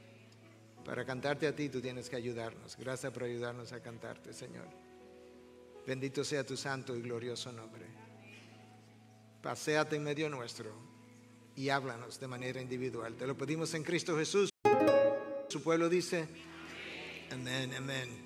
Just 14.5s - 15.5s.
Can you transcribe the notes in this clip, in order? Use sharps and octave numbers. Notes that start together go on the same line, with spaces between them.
G#4
C4
D#4
C#5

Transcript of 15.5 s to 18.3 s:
Su pueblo dice, amén, amén.